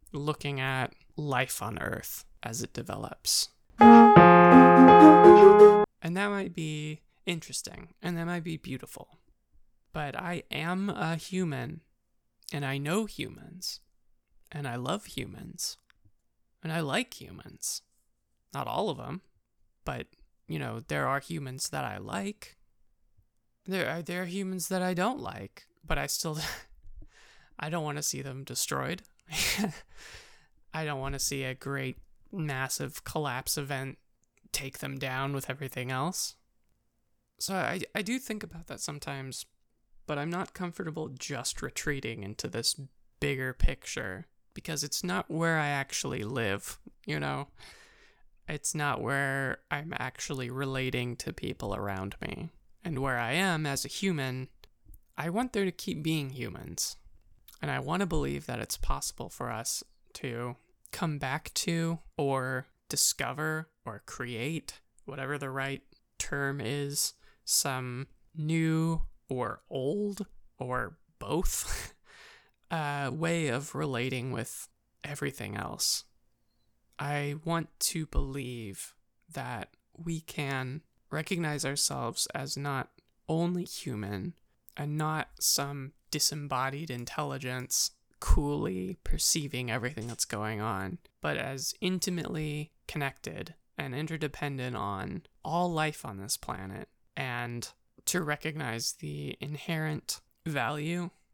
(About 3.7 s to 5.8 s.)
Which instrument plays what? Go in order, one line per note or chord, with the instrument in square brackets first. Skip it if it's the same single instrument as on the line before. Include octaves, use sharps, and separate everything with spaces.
[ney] A#3 [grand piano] G#4
[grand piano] F3
[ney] C4 [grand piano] G#4
[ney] C4
[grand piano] G#4
[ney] D#4
[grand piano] G#3 [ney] F4
[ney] G4
[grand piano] G#3 [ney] G#4